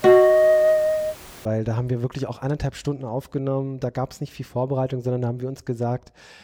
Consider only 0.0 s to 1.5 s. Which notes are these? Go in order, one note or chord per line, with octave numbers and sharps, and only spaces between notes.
F#4 D#5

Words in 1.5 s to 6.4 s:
weil da haben wir wirklich auch anderthalb Stunden aufgenommen. Da gab es nicht viel Vorbereitung, sondern da haben wir uns gesagt,